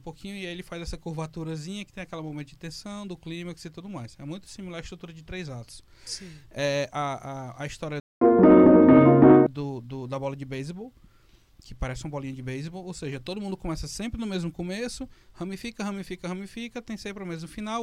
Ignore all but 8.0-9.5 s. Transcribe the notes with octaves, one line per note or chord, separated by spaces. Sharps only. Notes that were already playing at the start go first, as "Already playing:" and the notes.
A#3 F4
F#3 D#4
F2
D#4
A#3
C#3 D#4
A#3 F4
D#4 F#4